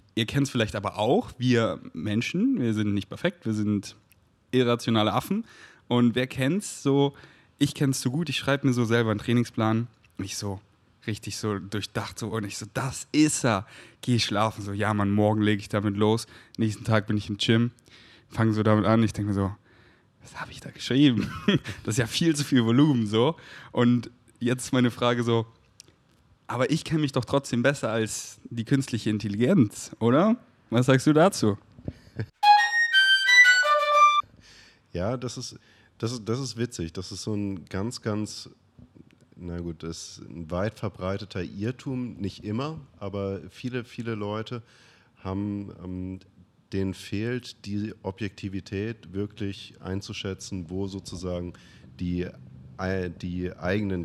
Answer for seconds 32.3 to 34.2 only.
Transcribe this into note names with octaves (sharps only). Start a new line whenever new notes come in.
G#5
A#6
G6
B6
F#6
D5
D5
D6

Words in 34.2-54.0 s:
Ja, das ist, das ist, das ist witzig. Das ist so ein ganz, ganz, na gut, das ist ein weit verbreiteter Irrtum, nicht immer, aber viele, viele Leute haben, ähm, denen fehlt die Objektivität, wirklich einzuschätzen, wo sozusagen die, die eigenen